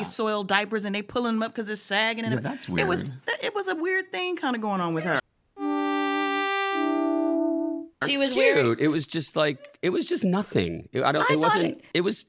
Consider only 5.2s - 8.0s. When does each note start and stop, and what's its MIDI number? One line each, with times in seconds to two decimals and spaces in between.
5.59 6.38 62
5.59 7.35 67
6.73 7.77 62
6.73 7.85 64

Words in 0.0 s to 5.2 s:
soiled diapers and they pulling them up because it's sagging. And Yeah, that's It was, it was a weird thing kind of going on with her.